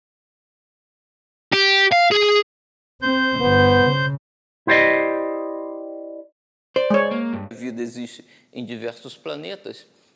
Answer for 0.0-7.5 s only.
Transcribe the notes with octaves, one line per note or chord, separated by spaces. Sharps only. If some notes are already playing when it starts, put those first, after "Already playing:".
G4
F5
G#4
C4 C5 G6
G1 B3
C#3
E4 G4 C5 D5 D#5
C5 D5
G#3 C#5
A#3
G2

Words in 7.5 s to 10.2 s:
vida existe em diversos planetas.